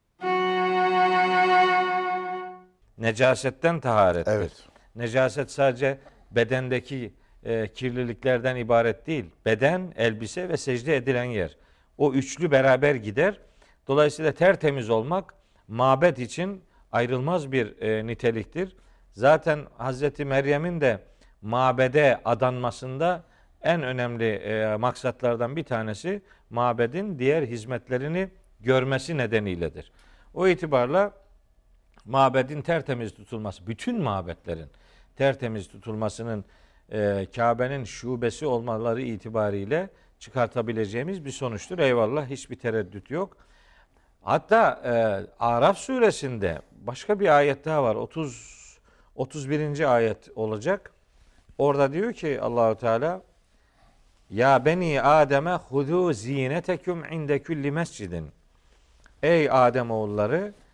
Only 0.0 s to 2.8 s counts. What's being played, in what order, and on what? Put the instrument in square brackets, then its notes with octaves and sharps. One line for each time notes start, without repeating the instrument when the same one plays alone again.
[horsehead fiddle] F#3 F#4